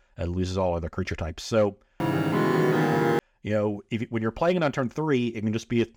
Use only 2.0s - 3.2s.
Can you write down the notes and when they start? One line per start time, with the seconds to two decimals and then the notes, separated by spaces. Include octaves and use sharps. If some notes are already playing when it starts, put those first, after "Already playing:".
Already playing: G#2 C#3 E3
2.12 D#3 G3
2.32 B2 E3 G#3
2.52 D#3 G3
2.72 A#2 D#3 G3
2.92 C#3 E3